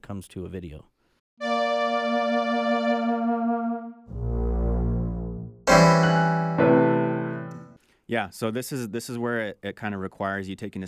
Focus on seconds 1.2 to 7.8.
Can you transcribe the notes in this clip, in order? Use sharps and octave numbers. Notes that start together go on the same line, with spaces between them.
A#3 D5
A#1
E3 G3 C#4 C5 B5
G#5 F#6
A2 C3 B4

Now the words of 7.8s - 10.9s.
Yeah, so this is this is where it, it kind of requires you taking a